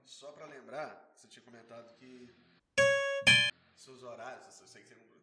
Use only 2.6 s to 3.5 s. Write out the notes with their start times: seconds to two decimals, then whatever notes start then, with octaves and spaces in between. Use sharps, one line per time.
2.78 C#5
3.27 D5 G#5 C6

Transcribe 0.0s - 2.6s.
Só pra lembrar, você tinha comentado que